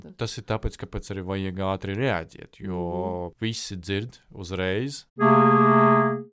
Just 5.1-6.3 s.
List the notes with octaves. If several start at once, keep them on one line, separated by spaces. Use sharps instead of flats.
C3 A3 A#3 G#4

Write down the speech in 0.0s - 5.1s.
ir tas ir tāpēc, ka arī vajag ātri reaģēt, jo mm. visi dzird uzreiz,